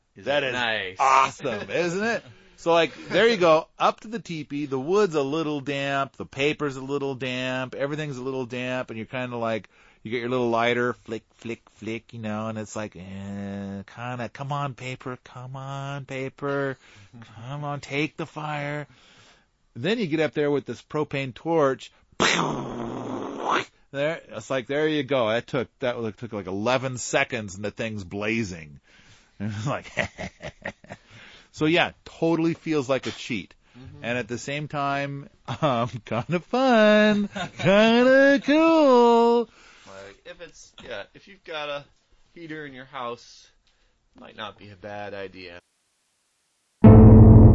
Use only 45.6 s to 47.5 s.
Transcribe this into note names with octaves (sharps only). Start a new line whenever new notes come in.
E1 A#1 G#2 A3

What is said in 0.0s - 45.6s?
is That it is nice? awesome, isn't it? So like, there you go, up to the teepee, the wood's a little damp, the paper's a little damp, everything's a little damp, and you're kind of like, you get your little lighter, flick, flick, flick, you know, and it's like, eh, kind of, come on, paper, come on, paper, come on, take the fire. Then you get up there with this propane torch, there, it's like, there you go, that took, that took like 11 seconds and the thing's blazing. And it's like, so yeah, totally feels like a cheat. And at the same time, um, kind of fun, kind of cool. Like if it's yeah, if you've got a heater in your house, might not be a bad idea.